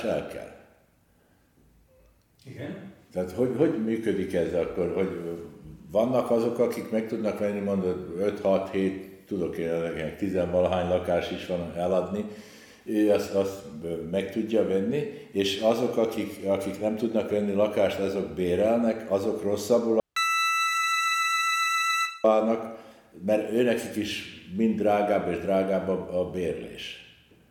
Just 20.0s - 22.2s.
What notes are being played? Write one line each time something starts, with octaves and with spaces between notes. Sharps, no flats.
E6 B6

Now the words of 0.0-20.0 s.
el kell. Igen. Tehát hogy, hogy működik ez akkor, hogy vannak azok, akik meg tudnak venni, mondod, 5-6-7, tudok én, nekem 10 valahány lakás is van eladni, ő azt, azt meg tudja venni, és azok, akik, akik nem tudnak venni lakást, azok bérelnek, azok rosszabbul